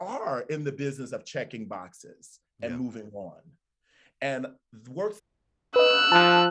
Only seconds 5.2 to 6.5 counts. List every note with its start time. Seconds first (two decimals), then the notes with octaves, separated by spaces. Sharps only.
5.76 B4 D#5 E6 F#6
6.12 F3 A5